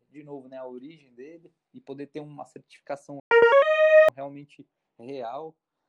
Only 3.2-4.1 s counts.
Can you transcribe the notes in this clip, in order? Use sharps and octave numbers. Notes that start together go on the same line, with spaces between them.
A#4
A#4
C#5
D#5